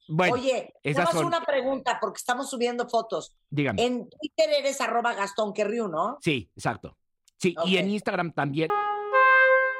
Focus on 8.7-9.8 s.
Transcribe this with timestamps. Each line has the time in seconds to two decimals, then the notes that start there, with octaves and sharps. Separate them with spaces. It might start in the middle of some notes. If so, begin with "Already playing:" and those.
Already playing: G#4
9.13 C5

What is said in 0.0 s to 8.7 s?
Bueno, Oye, nada más son- una pregunta, porque estamos subiendo fotos. Dígame. En Twitter eres arroba Gastón Querriu, ¿no? Sí, exacto. Sí, y en Instagram también.